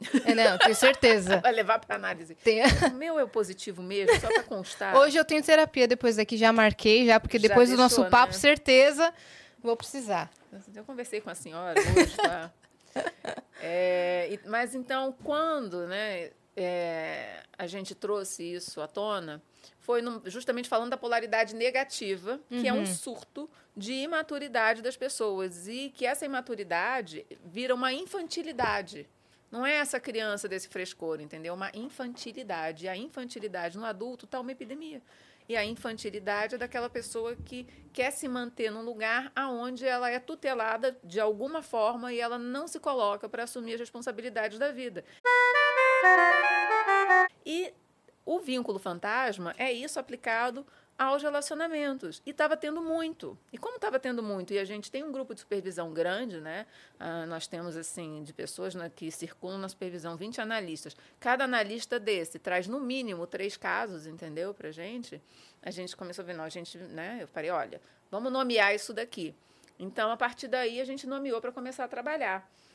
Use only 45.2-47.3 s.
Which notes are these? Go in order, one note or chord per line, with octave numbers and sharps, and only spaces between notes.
B4
D5
C5
F#4
F4
D5
G#5
A4
G4
F#4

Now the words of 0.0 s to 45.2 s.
É, não, tenho certeza. Vai levar para análise. Tem- O meu é o positivo mesmo, só para constar. Hoje eu tenho terapia depois daqui, já marquei, já, porque Já depois do deixou, nosso papo, né? certeza, vou precisar. Eu conversei com a senhora hoje, tá? É, mas então, quando né, é, a gente trouxe isso à tona, foi num- justamente falando da polaridade negativa, que é um surto de imaturidade das pessoas. E que essa imaturidade vira uma infantilidade. Não é essa criança desse frescor, entendeu? Uma infantilidade. E a infantilidade no adulto está uma epidemia. E a infantilidade é daquela pessoa que quer se manter num lugar aonde ela é tutelada de alguma forma e ela não se coloca para assumir as responsabilidades da vida.